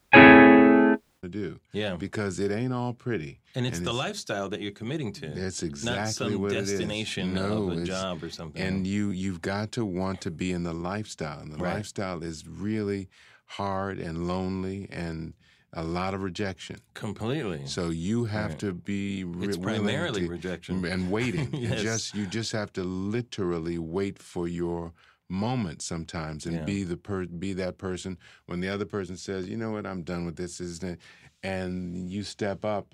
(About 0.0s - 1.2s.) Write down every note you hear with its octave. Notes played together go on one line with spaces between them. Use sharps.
A3 C4 E4 G#4 C#5 G#5